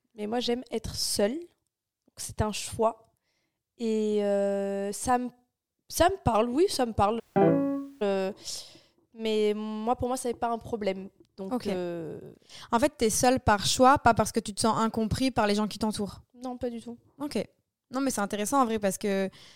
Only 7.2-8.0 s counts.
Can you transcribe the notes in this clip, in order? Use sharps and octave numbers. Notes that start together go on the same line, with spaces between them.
G3
E3
C#4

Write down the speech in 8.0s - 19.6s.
Euh, mais moi, pour moi, ça n'est pas un problème. Donc, euh, En fait, tu es seule par choix, pas parce que tu te sens incompris par les gens qui t'entourent? Non, pas du tout. Ok. Non, mais c'est intéressant en vrai parce que